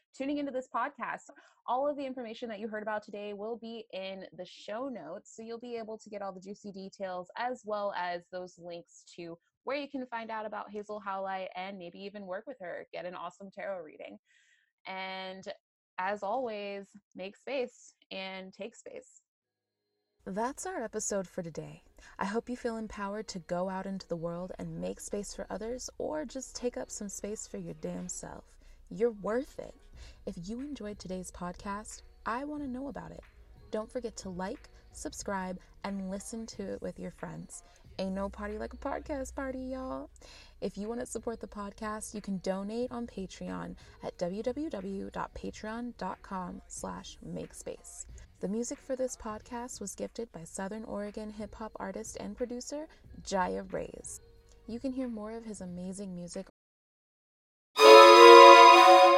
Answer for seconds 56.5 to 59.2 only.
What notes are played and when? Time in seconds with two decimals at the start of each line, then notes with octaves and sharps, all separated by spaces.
57.79 F4 A4 C#5 B5 D#6
58.16 A#4
58.74 F#5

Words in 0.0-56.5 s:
tuning into this podcast. All of the information that you heard about today will be in the show notes. So you'll be able to get all the juicy details as well as those links to where you can find out about Hazel Howlight and maybe even work with her, get an awesome tarot reading. And as always, make space and take space. That's our episode for today. I hope you feel empowered to go out into the world and make space for others or just take up some space for your damn self. You're worth it. If you enjoyed today's podcast, I want to know about it. Don't forget to like, subscribe, and listen to it with your friends. Ain't no party like a podcast party, y'all. If you want to support the podcast, you can donate on Patreon at www.patreon.com slash makespace. The music for this podcast was gifted by Southern Oregon hip hop artist and producer Jaya Rays. You can hear more of his amazing music